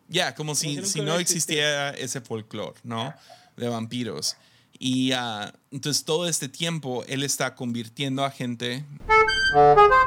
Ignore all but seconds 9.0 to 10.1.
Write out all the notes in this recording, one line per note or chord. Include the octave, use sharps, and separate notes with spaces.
A4
G6
D3
G#4
C5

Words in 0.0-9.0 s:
Ya, como, si, si, no existiera ese folclore, ¿no? De vampiros. Y uh, entonces todo este tiempo él está convirtiendo a gente,